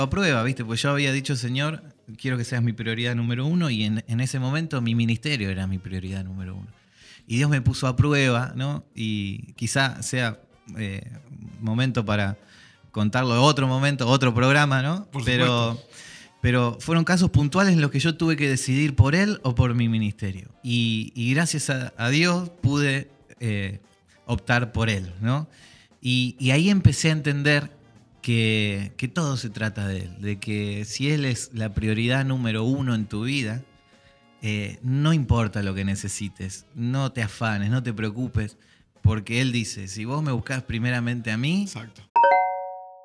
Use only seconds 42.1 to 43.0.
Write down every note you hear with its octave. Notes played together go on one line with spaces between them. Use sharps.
A#5
C#5
F#5